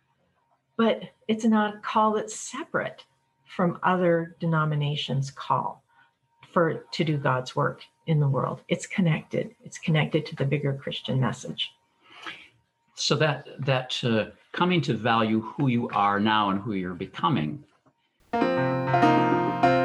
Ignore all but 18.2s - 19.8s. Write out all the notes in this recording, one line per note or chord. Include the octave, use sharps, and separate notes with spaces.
A#3
F3 C4
C3
C3
C3
F4
C3 A#3 D#4
F3
F3
F3
C3 C4 F4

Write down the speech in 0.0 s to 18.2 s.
but it's not a call that's separate from other denominations' call for to do God's work in the world. It's connected. It's connected to the bigger Christian message so that that uh, coming to value who you are now and who you're becoming